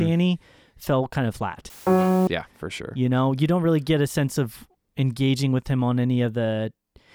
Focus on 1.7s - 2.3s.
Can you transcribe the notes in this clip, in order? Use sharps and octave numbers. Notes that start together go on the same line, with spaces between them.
F#3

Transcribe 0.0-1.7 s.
Danny, fell kind of flat.